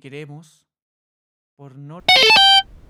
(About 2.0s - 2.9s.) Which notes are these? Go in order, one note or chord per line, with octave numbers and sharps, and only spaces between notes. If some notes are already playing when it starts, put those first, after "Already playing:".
F#5
C5
A4
A5
G5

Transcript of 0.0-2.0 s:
queremos, por no